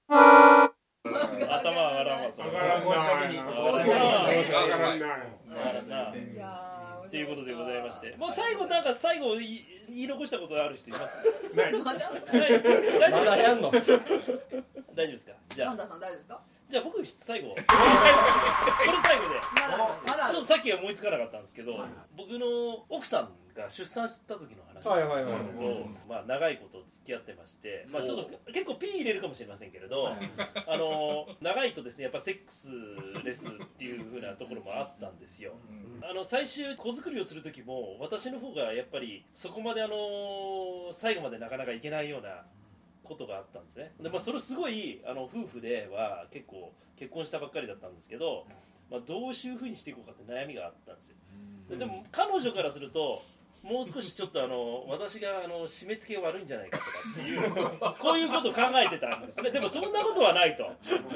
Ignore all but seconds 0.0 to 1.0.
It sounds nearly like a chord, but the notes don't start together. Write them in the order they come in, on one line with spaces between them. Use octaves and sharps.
D4 C#4 B4 A#4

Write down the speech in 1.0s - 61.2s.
頭上がらんわそれ。上がらんな上がらんな上がらんな上がらんないやーっていうことでございましてもう最後なんか最後言い残したことある人いますまだないです大丈夫まだやんの大丈夫ですかじゃあパンダさん大丈夫ですかじゃあ僕最後 これ最後で。まだちょっとさっきは思いつかなかったんですけど、僕の奥さんが出産した時の話はいはいはい。なんですけど、まあ、長いこと付き合ってまして、まあ、ちょっと結構ピー入れるかもしれませんけれど、あの長いとですねやっぱセックスレスっていうふうなところもあったんですよ。あの最終子作りをする時も私の方がやっぱりそこまであの最後までなかなかいけないようなことがあったんですね。で、まあ、それすごいあの夫婦では結構結婚したばっかりだったんですけど、まあ、どういうふうにしていこうかって悩みがあったんですよ。ででも彼女からするともう少しちょっとあの私があの締め付けが悪いんじゃないかとかっていうこういうことを考えてたんですね。でもそんなことはないと。